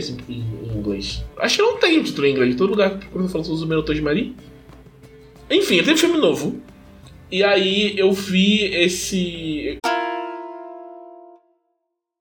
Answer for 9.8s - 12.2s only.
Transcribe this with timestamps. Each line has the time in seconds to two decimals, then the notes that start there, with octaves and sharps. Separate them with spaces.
9.84 E4 F4 A#4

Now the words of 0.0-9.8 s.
esse em inglês? Acho que não tem título em inglês. Todo lugar que eu falo Suzume no Tojimari. Enfim, tem um filme novo. E aí eu vi esse.